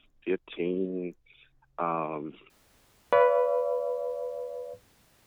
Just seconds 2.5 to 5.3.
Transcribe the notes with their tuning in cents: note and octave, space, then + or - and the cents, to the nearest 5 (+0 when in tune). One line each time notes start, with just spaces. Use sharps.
B4 +0 D5 -45 F5 -40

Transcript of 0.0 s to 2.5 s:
15. Um,